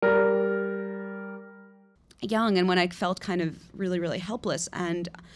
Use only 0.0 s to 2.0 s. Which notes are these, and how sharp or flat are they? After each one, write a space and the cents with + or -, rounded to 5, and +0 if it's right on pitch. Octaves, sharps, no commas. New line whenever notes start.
G3 +5 A#4 -5 D5 -20